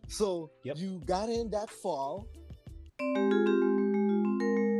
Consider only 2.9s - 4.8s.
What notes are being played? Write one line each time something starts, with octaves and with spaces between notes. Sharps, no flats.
C4 D5
G#3 G4
F4 G#4
C4 G4
G#3
G#3
G#3
F4
C4
G#3 A#4
G#3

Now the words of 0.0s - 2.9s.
So Yep. you got in that fall.